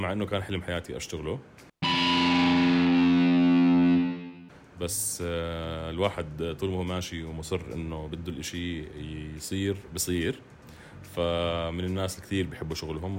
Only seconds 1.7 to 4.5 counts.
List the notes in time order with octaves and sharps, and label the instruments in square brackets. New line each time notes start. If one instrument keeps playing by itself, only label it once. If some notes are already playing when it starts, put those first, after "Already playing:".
[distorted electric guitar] F2 B5